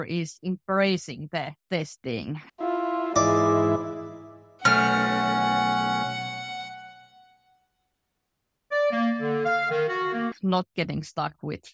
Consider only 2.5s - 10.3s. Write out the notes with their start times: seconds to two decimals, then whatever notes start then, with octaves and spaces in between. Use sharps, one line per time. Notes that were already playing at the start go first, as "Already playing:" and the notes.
2.60 E4 F4
3.16 G#2 E3 G#3 E4 D5
4.65 B1 A3 C#4 F#5 F6
8.72 D5
8.92 A#3
9.20 D3
9.45 F5
9.71 D#3
9.89 F#4
10.13 A#3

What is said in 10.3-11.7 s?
not getting stuck with